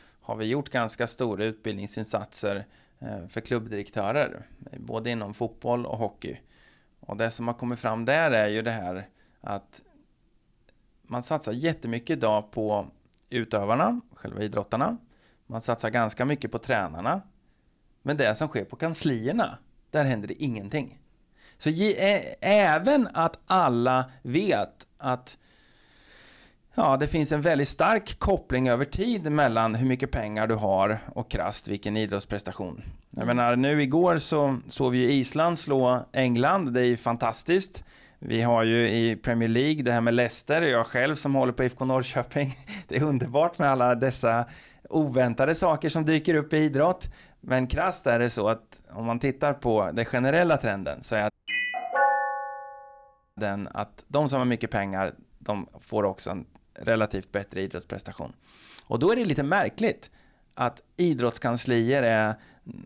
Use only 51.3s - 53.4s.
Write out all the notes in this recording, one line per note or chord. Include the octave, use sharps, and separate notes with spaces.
B6 C7 D#7 F#7
F5 F#5
C5 C#5 G#5 C#6 F#6 A6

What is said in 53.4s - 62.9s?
den att de som har mycket pengar, de får också en relativt bättre idrottsprestation. Och då är det lite märkligt att idrottskanslier är